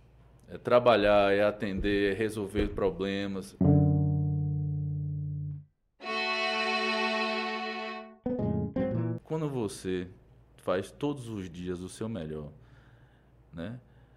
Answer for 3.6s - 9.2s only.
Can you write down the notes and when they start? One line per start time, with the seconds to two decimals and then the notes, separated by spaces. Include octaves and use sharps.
3.61 F#2 D3
6.04 A3 F#4
8.26 B3
8.39 F2 A2 C#3 G#3
8.76 G#2 F#3 C4
8.91 A#2 E3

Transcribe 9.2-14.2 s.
Quando você faz todos os dias o seu melhor, né?